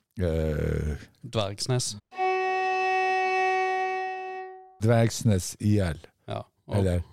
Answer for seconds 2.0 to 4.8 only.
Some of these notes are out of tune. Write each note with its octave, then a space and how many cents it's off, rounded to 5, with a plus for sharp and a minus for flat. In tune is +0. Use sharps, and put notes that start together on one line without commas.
F#4 +25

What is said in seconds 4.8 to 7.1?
Dvergsnes IL. Ja, og, Eller?